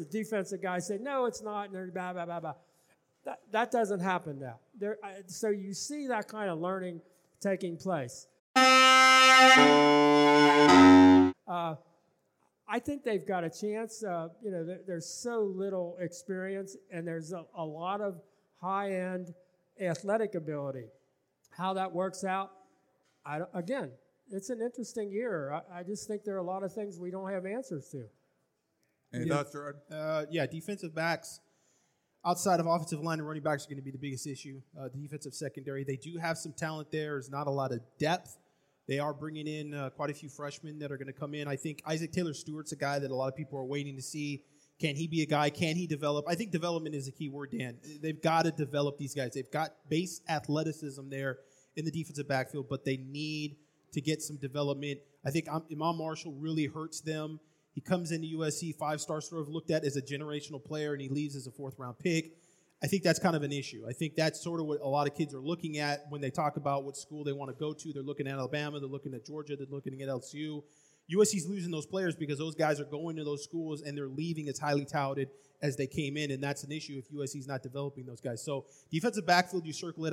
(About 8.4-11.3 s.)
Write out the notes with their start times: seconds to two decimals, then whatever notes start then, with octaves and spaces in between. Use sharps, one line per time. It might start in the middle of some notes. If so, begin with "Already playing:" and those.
8.56 C4
9.57 D3
10.68 F#2